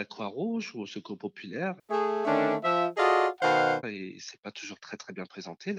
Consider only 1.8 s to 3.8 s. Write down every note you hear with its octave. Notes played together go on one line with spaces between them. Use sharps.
A3 G#4
D3 D#3 A3 C#4 D4
F3 E5
F4 F#4 G#4 A4 D5 D#5
B2 D#3 C5 F5 F#5